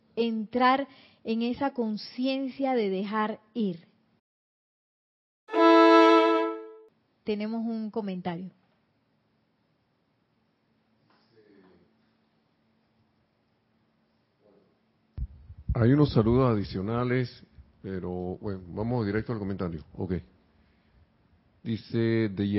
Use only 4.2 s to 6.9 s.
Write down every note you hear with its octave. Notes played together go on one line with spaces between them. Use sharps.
E4 A4